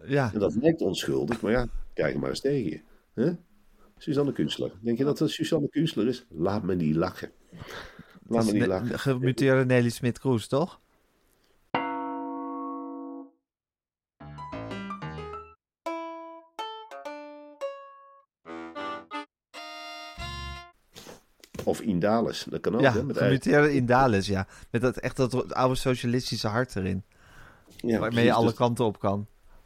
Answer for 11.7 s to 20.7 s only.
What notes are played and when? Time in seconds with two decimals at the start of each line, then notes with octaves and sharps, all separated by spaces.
11.74 C#4 E4 B4 F5 A#5
14.20 D2
14.38 B5
14.52 A1
14.71 G3
14.90 D6
15.02 D#2
15.18 G#4
15.33 E6
15.86 E4
16.59 A4
16.91 C#3
17.05 D4
17.61 C#5
18.46 E2
18.76 E2 G2 D4
19.12 D4 G#4
19.54 D#4 F5
20.18 C#2 A#2 F4 F5